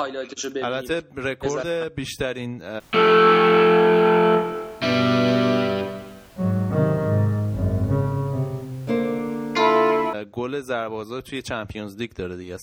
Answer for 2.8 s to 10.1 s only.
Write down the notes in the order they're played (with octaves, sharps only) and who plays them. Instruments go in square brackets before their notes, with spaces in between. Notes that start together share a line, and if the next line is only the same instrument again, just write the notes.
[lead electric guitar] F3 A3
[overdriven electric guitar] G2 G3 [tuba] B2 [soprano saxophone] E5
[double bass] G#2 F#3
C3 D#3
G#2
G#1 F#2
C#3
C3
[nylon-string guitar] D3 A#3 C5
[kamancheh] E4 [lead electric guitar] F4 [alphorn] A4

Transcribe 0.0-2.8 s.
highlight ش رو ببینید البته رکورد بیشترین